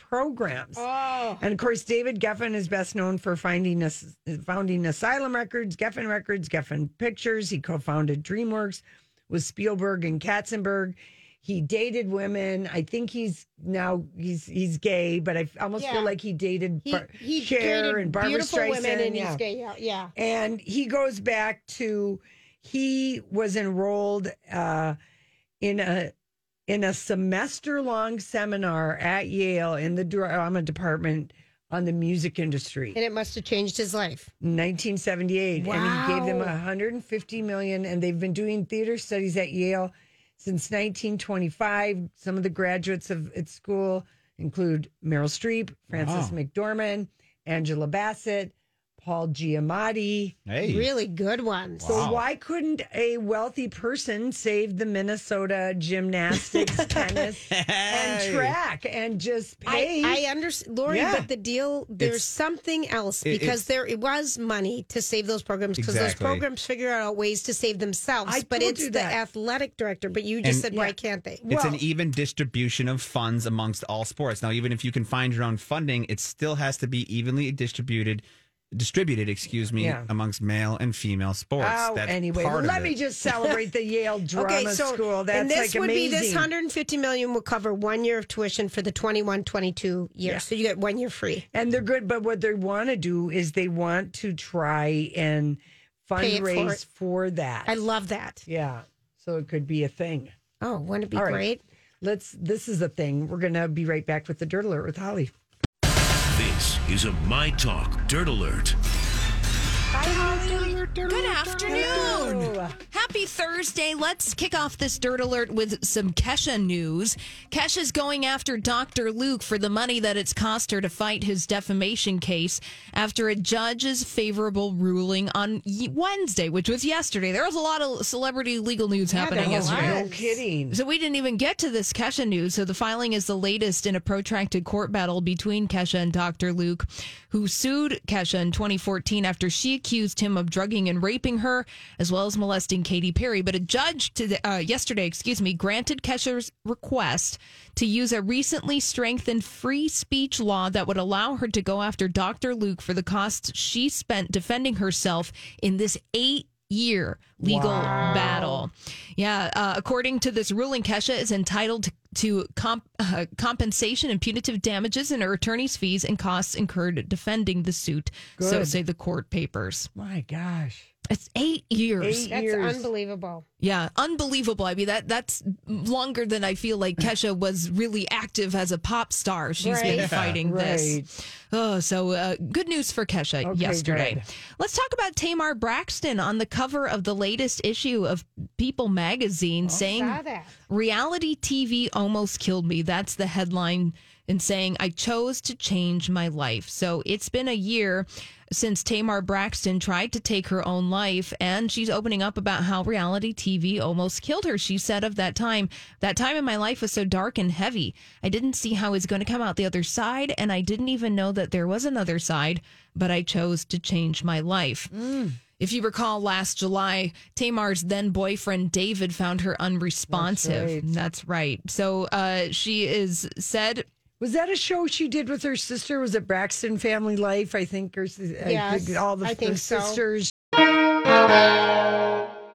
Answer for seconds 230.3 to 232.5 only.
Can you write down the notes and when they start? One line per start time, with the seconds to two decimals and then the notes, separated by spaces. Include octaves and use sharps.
230.53 D#4 A#4
231.05 A3 C4
231.28 A#2 G#3 A#3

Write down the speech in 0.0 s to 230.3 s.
programs. Oh. And of course, David Geffen is best known for finding us founding Asylum Records, Geffen Records, Geffen Pictures. He co-founded DreamWorks with Spielberg and Katzenberg. he dated women. I think he's now he's he's gay, but I almost Yeah. feel like he dated He, Bar- he Cher dated and Barbara beautiful Streisand. women and yeah. he's gay. Yeah, yeah. And he goes back to he was enrolled uh, in a in a semester long seminar at Yale in the drama department on the music industry. And it must have changed his life. 1978 and he gave them 150 million and they've been doing theater studies at Yale since 1925 some of the graduates of its school include Meryl Streep, Frances McDormand, Angela Bassett, Paul Giamatti. Hey. Really good ones. So why couldn't a wealthy person save the Minnesota gymnastics, tennis, and track and just pay? I, I understand, Lori, Yeah. but the deal, there's It's- something else because it's- there it was money to save those programs because those programs figure out ways to save themselves. I but it's the athletic director. But you just And- said, why can't they? It's an even distribution of funds amongst all sports. Now, even if you can find your own funding, it still has to be evenly distributed, distributed, excuse me, Yeah. amongst male and female sports. Oh, That's anyway, part of let it. me just celebrate the Yale Drama School. That's and this like would amazing. be this 150 million will cover one year of tuition for the 21 22 year. So you get one year free. and they're good. But what they want to do is they want to try and Pay it for fundraise for, that. I love that. yeah, so it could be a thing. Oh, wouldn't it be All right. great? Let's. This is a thing. We're gonna be right back with the Dirt Alert with Holly. Is a My Talk Dirt Alert. Good afternoon. Happy Thursday. Let's kick off this dirt alert with some Kesha news. Kesha's going after Dr. Luke for the money that it's cost her to fight his defamation case after a judge's favorable ruling on Wednesday, which was yesterday. There was a lot of celebrity legal news happening there was. yesterday. No kidding. So we didn't even get to this Kesha news. So the filing is the latest in a protracted court battle between Kesha and Dr. Luke, who sued Kesha in 2014 after she accused him of drugging and raping her, as well as molesting Katy Perry. But a judge uh, yesterday, excuse me, granted Kesha's request to use a recently strengthened free speech law that would allow her to go after Dr. Luke for the costs she spent defending herself in this eight year legal battle. Yeah, uh, according to this ruling, Kesha is entitled to, comp, uh, compensation and punitive damages and her attorney's fees and costs incurred defending the suit. So Good. say the court papers. My gosh. It's eight years. Eight That's years. unbelievable. Yeah, unbelievable. I mean that that's longer than I feel like Kesha was really active as a pop star. She's been Right. fighting Right. this. Oh, so uh, good news for Kesha Okay, yesterday. good. Let's talk about Tamar Braxton on the cover of the latest issue of People magazine saying saw that. reality TV almost killed me. That's the headline and saying I chose to change my life. So it's been a year since Tamar Braxton tried to take her own life and she's opening up about how reality TV almost killed her. She said of that time, that time in my life was so dark and heavy. I didn't see how I was going to come out the other side and I didn't even know that there was another side, but I chose to change my life. If you recall last July, Tamar's then boyfriend David found her unresponsive. That's right. So uh, she is said Was that a show she did with her sister? Was it Braxton Family Life? I think, or I Yes, think all the, I think the so. sisters.